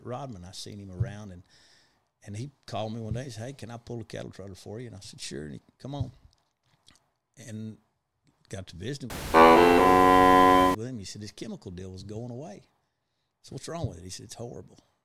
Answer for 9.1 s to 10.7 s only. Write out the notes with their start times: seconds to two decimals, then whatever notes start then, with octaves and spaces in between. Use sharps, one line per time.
9.34 E2
9.56 F2
9.79 F#2